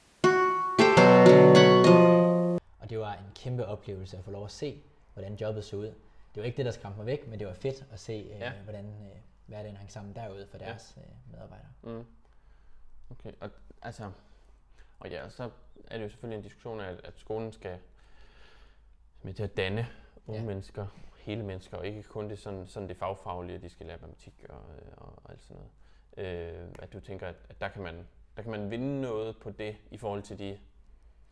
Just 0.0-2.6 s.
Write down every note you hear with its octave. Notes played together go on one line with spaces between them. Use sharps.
F#4
G4 A4 C5 G5
B2 F#3 C5
D3 F#3
C#5 F#5 B5
F3 D#5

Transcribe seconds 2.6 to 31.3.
Og det var en kæmpe oplevelse at få lov at se, hvordan jobbet så ud. Det var ikke det, der skræmte mig væk, men det var fedt at se, øh, ja. hvordan øh, hverdagen hang sammen derude for deres ja. øh, medarbejdere. Mm. Okay, og altså, og ja, så er det jo selvfølgelig en diskussion af, at skolen skal med til at danne unge ja. mennesker, hele mennesker, og ikke kun det, sådan, sådan det fagfaglige, at de skal lære matematik og, og, og alt sådan noget. Øh, at du tænker, at, at der, kan man, der kan man vinde noget på det i forhold til de,